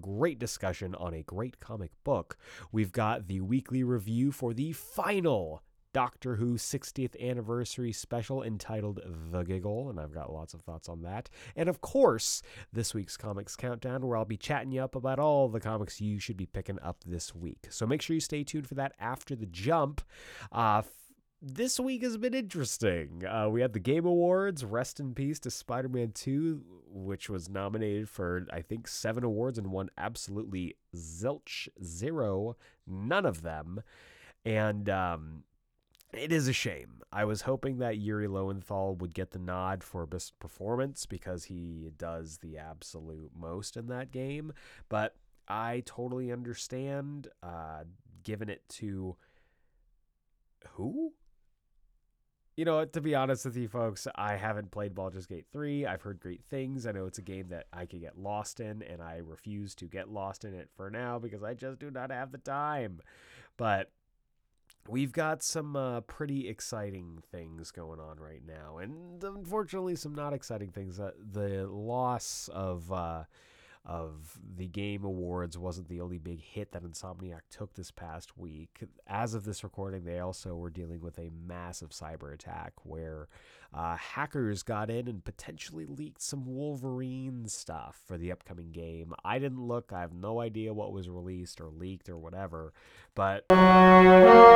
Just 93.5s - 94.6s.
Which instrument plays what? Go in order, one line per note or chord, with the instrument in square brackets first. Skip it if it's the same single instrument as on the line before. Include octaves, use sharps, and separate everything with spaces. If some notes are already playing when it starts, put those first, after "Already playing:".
Already playing: [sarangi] F#3
A#3